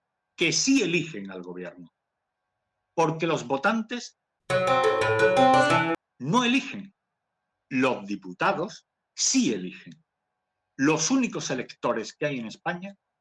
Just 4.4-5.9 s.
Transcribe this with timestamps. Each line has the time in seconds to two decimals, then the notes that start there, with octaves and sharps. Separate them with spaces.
4.50 F#3
4.67 C4
4.84 A2
5.01 A2
5.19 F#3
5.37 C4
5.54 D4
5.70 E3